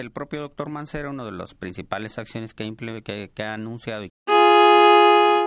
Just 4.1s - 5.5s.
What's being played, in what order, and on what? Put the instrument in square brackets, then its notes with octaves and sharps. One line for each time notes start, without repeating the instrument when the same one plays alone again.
[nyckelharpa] F4 G#4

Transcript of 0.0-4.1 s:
el propio doctor Mancera, una de las principales acciones que ha, que, ha anunciado y